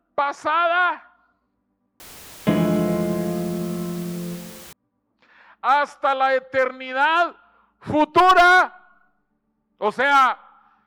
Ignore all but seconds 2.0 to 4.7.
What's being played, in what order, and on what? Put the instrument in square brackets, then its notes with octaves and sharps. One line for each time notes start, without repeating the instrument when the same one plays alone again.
[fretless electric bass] F#1 E3 D4 [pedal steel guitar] F3 A3 [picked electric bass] G#3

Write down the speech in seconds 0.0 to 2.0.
pasada